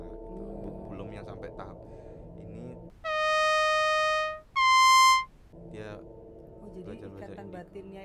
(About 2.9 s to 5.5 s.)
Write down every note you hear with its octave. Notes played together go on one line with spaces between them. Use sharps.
D#5
C6